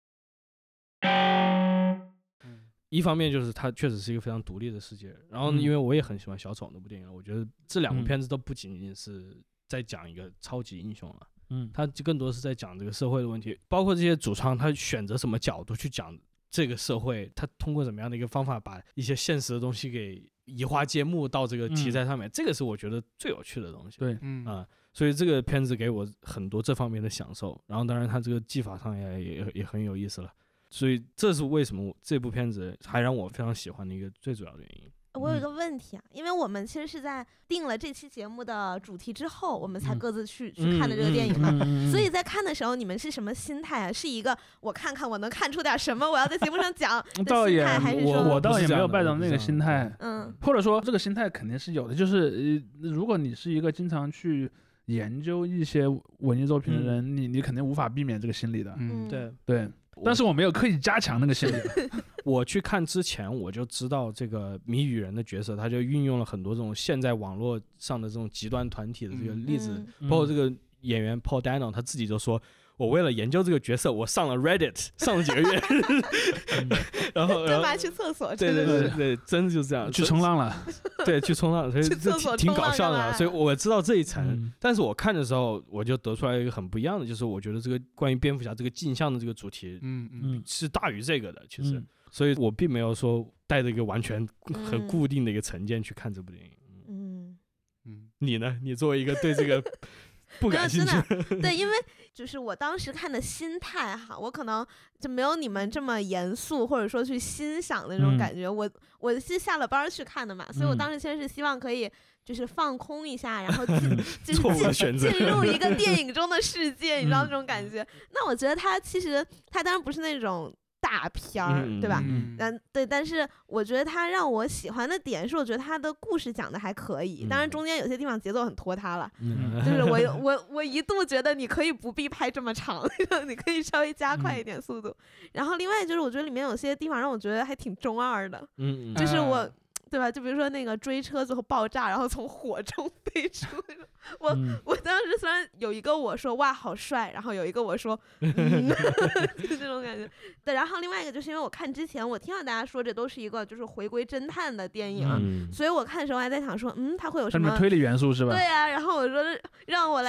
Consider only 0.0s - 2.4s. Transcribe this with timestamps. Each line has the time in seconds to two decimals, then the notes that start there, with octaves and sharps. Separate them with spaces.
1.04 F#3 G5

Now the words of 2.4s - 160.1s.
嗯一方面就是它确实是一个非常独立的世界，然后因为我也很喜欢小丑那部电影，我觉得这两部嗯片子都不仅仅是在讲一个超级英雄了。嗯他就更多是在讲这个社会的问题，包括这些主创他选择什么角度去讲这个社会，他通过怎么样的一个方法把一些现实的东西给移花接木到这个题材上面，这个是我觉得最有趣的东西。对，嗯啊、所以这个片子给我很多这方面的享受，然后当然它这个技法上也也也很有意思了，所以这是为什么这部片子还让我非常喜欢的一个最主要的原因。嗯我有一个问题啊，因为我们其实是在定了这期节目的主题之后，我们才嗯。各自去、去看的这个电影嘛。嗯所以在看的时候，你们是什么心态啊？是一个我看看我能看出点什么，我要在节目上讲 的心态，还是我说我倒也没有不是这样的抱着那个心态，嗯。或者说这个心态肯定是有的，就是呃，如果你是一个经常去研究一些文艺作品的人，你你肯定无法避免这个心理的。嗯，对，对，但是我没有刻意加强那个线条。我去看之前，我就知道这个谜语人的角色，他就运用了很多这种现在网络上的这种极端团体的这个例子，嗯包括这个演员 Paul Dano 他自己就说。我为了研究这个角色，我上了 Reddit， 上了几个月，然后，干嘛去厕所？对对对对，真的就是这样，去冲浪了，对，去冲浪，所以去这厕所挺挺搞笑的嘛。所以我知道这一层，嗯。但是我看的时候，我就得出来一个很不一样的，就是我觉得这个关于蝙蝠侠这个镜像的这个主题嗯嗯。嗯，是大于这个的，其实，嗯。所以我并没有说带着一个完全很嗯固定的一个成见去看这部电影。嗯。嗯，嗯。你呢？你作为一个对这个不感真的对，因为就是我当时看的心态哈，我可能就没有你们这么严肃，或者说去欣赏的那种嗯感觉。我我是下了班儿去看的嘛，所以我嗯当时其实是希望可以就是放空一下，然后进 就是进进入一个 电影中的世界，你知道嗯那种感觉。那我觉得他其实他当然不是那种大片儿，嗯对吧？嗯嗯，对，但是我觉得他让我喜欢的点是，我觉得他的故事讲的还可以，当然嗯中间有些地方节奏很拖沓了，嗯就是我 我我一度觉得你可以不必拍这么长，你可以稍微加快一点速度。然后另外就是我觉得里面有些地方让我觉得还挺中二的，嗯嗯就是我。啊对吧？就比如说那个追车最后爆炸，然后从火中 飞出那种。我嗯我当时虽然有一个我说哇好帅，然后有一个我说 嗯，就这种感觉。对，然后另外一个就是因为我看之前我听到大家说这都是一个就是回归侦探的电影，嗯所以我看的时候还在想说，嗯，它会有什么？推理元素是吧？对啊，然后我说让我来。